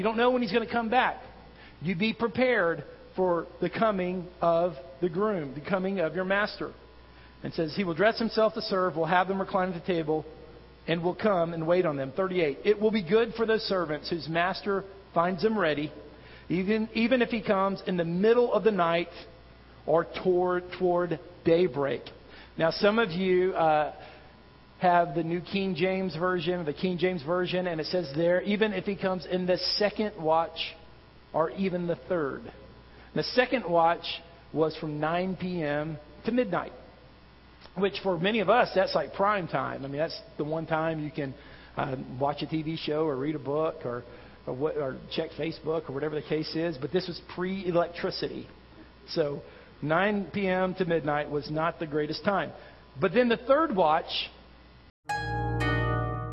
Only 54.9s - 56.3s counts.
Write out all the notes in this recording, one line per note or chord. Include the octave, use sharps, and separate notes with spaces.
A#1 D#3 G#5
D4 F#4 D#5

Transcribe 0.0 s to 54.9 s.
You don't know when he's going to come back. You be prepared for the coming of the groom, the coming of your master. And says, He will dress himself to serve, will have them recline at the table, and will come and wait on them. 38. It will be good for those servants whose master finds them ready, even, even if he comes in the middle of the night or toward, toward daybreak. Now, some of you uh, have the New King James Version, the King James Version, and it says there, even if he comes in the second watch or even the third. The second watch was from 9 p.m. to midnight, which for many of us, that's like prime time. I mean, that's the one time you can uh, watch a TV show or read a book or, or, what, or check Facebook or whatever the case is. But this was pre electricity. So 9 p.m. to midnight was not the greatest time. But then the third watch